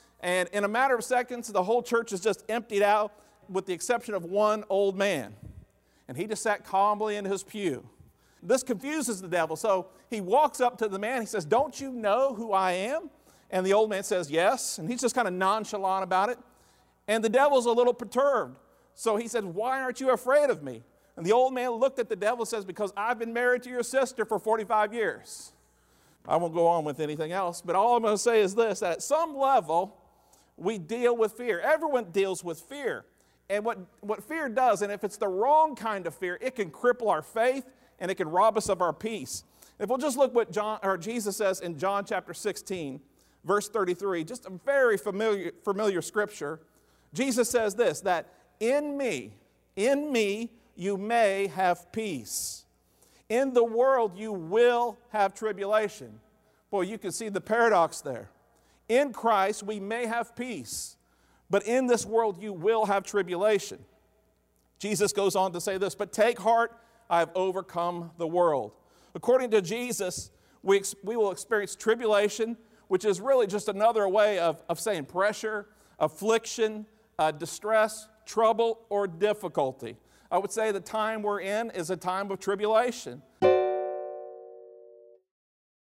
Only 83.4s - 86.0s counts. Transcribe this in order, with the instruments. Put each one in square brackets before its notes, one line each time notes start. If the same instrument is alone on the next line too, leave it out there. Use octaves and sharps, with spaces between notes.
[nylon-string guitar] F#4 A#4 C5 D5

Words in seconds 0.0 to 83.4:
And in a matter of seconds, the whole church is just emptied out, with the exception of one old man. And he just sat calmly in his pew. This confuses the devil. So he walks up to the man. He says, Don't you know who I am? And the old man says, Yes. And he's just kind of nonchalant about it. And the devil's a little perturbed. So he says, Why aren't you afraid of me? And the old man looked at the devil and says, Because I've been married to your sister for 45 years. I won't go on with anything else, but all I'm going to say is this that at some level, we deal with fear. Everyone deals with fear. And what, what fear does, and if it's the wrong kind of fear, it can cripple our faith, and it can rob us of our peace. If we'll just look what John or Jesus says in John chapter 16, verse 33, just a very familiar, familiar scripture. Jesus says this that in me, in me you may have peace. In the world you will have tribulation. Boy, you can see the paradox there. In Christ we may have peace, but in this world you will have tribulation. Jesus goes on to say this, but take heart, I have overcome the world. According to Jesus, we, ex- we will experience tribulation, which is really just another way of, of saying pressure, affliction, uh, distress, trouble, or difficulty. I would say the time we're in is a time of tribulation.